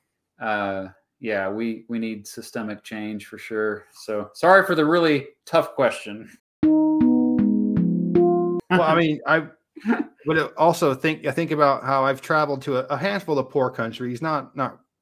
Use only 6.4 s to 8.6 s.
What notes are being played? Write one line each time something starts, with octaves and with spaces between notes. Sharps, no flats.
D#4
B3
G#3
F3
F4